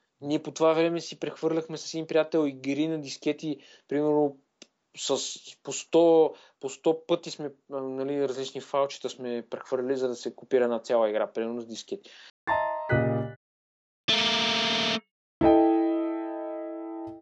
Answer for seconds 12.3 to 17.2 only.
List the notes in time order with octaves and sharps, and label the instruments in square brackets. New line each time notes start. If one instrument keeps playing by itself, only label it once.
[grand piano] D#5 E5 A5 A#5 C6 A6
A#2 C#3 G4 D#5 F#6 B6
[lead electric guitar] A3 A#3
[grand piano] E4 A4 D#5 G5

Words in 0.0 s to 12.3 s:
Ние по това време си прехвърляхме с един приятел игри на дискети, примерно с, по, 100, по 100 пъти сме, нали, различни фалчета сме прехвърляли, за да се копира една цяла игра, примерно с дискети.